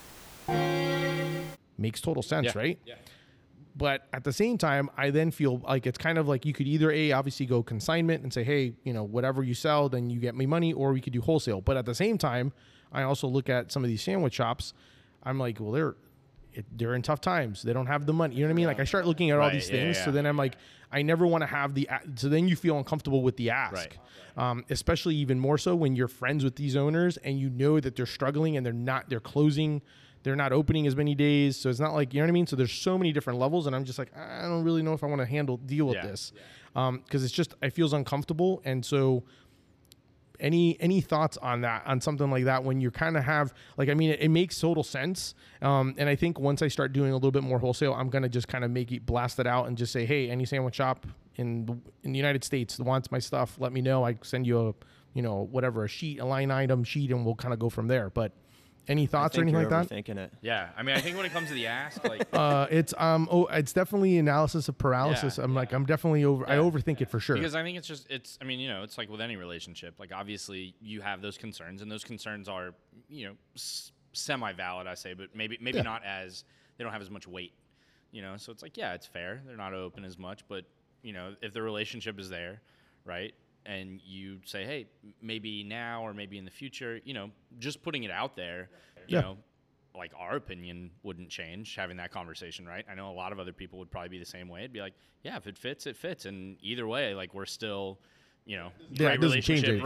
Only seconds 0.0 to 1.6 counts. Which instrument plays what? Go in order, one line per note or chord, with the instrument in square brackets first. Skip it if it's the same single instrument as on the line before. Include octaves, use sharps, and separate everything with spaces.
[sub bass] D#3 [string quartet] C#4 C5 D6 [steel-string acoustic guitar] F4 A#4 [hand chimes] G5